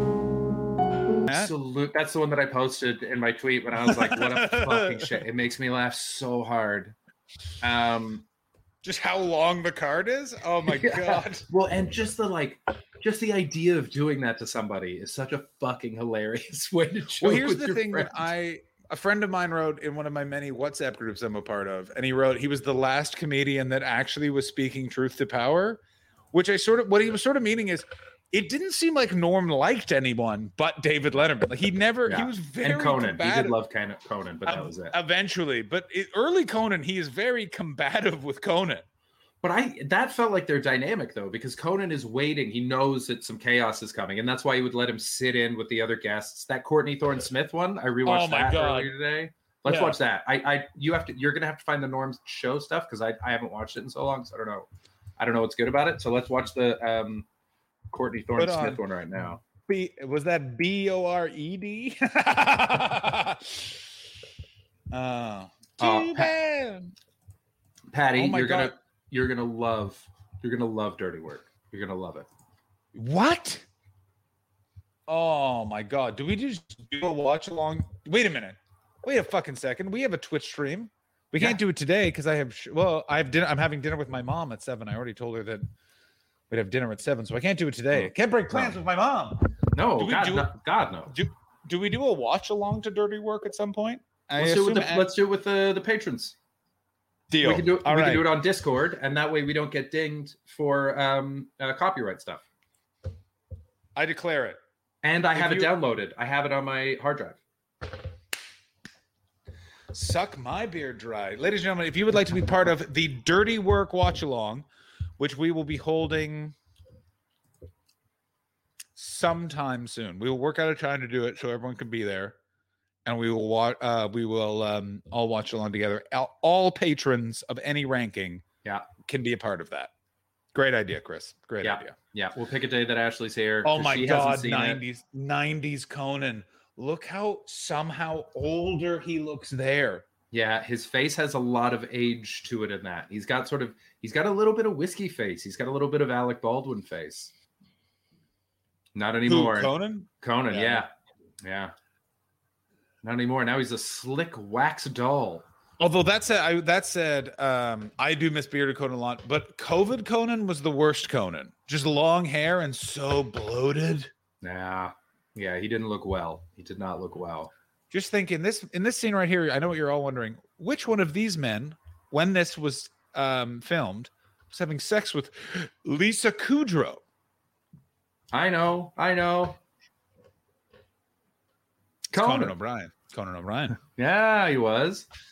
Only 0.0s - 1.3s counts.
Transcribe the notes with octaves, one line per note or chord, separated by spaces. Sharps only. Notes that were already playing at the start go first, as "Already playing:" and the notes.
Already playing: C2 G#3
G#3
G#3
F#3 F#5
A3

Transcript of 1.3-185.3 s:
absolute, That's the one that I posted in my tweet when I was like, "What a fucking shit!" It makes me laugh so hard. Um, just how long the card is. Oh my Yeah. god! Well, and just the like, just the idea of doing that to somebody is such a fucking hilarious way to Well, here's the thing friend. that I a friend of mine wrote in one of my many WhatsApp groups I'm a part of, and he wrote he was the last comedian that actually was speaking truth to power, which I sort of what he was sort of meaning is it didn't seem like Norm liked anyone but David Letterman. Like he never he was very and Conan. He did love Conan, but that was it. Eventually, but it, early Conan, he is very combative with Conan. But I that felt like their dynamic though, because Conan is waiting. He knows that some chaos is coming, and that's why he would let him sit in with the other guests. That Courtney Thorne Smith one, I rewatched Oh that God. earlier today. Let's Yeah. watch that. I, I, you have to. You're gonna have to find the Norm's show stuff because I, I haven't watched it in so long, so I don't know. I don't know what's good about it. So let's watch the um, Courtney Thorne on. Uh, Smith one right now. B was that B O R E D? Uh, oh, Oh, bad. Patty, Oh you're God. gonna you're gonna love you're gonna love Dirty Work. You're gonna love it. What? Oh my god! Do we just do a watch along? Wait a minute. Wait a fucking second. We have a Twitch stream. We can't do it today because I have. sh- Well, I have dinner. I'm having dinner with my mom at seven. I already told her that we'd have dinner at seven, so I can't do it today. I can't break plans with my mom. No, Do God, do- no, God no. Do Do we do a watch along to Dirty Work at some point? I Let's do, it with the, a- let's do it with the the patrons. Deal. We can do it. All we right. can do it on Discord, and that way we don't get dinged for um, uh, copyright stuff. I declare it. And I If have it downloaded. I have it on my hard drive. Suck my beard dry. Ladies and gentlemen, if you would like to be part of the Dirty Work Watch Along, which we will be holding sometime soon, we will work out a time to do it so everyone can be there. And we will watch. Uh, we will um, all watch along together. All, all patrons of any ranking, yeah, can be a part of that. Great idea, Chris. Great yeah, idea. yeah. We'll pick a day that Ashley's here. Oh my god, nineties, nineties Conan. Look how somehow older he looks there. Yeah, his face has a lot of age to it in that. He's got sort of he's got a little bit of whiskey face. He's got a little bit of Alec Baldwin face. Not anymore. Conan? Conan, Yeah. yeah. Yeah. Not anymore. Now he's a slick wax doll. Although that said, I, that said, um, I do miss bearded Conan a lot, but COVID Conan was the worst Conan. Just long hair and so bloated. Yeah. Yeah, he didn't look well. He did not look well. Just thinking this in this scene right here. I know what you're all wondering. Which one of these men, when this was um, filmed, was having sex with Lisa Kudrow? I know. I know. Conan, Conan. O'Brien. Conan O'Brien. Yeah, he was.